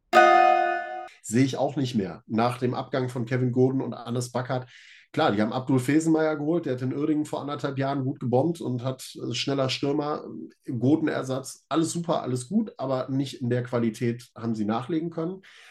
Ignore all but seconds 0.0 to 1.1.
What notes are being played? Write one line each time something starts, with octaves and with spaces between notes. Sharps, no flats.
F4 D#5 F#5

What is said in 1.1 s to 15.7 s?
Sehe ich auch nicht mehr. Nach dem Abgang von Kevin Gordon und Hannes Backert. Klar, die haben Abdul Fesenmeier geholt, der hat in Uerdingen vor anderthalb Jahren gut gebombt und hat äh, schneller Stürmer, Godenersatz, alles super, alles gut, aber nicht in der Qualität haben sie nachlegen können.